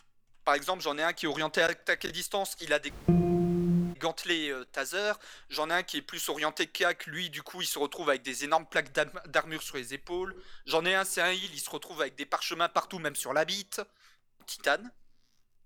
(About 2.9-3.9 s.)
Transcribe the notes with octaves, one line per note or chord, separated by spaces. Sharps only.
F3